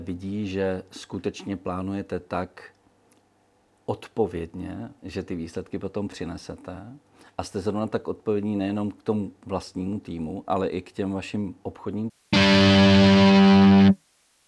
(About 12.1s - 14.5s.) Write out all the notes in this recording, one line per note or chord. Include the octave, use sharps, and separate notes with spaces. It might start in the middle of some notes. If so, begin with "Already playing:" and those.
G3 D4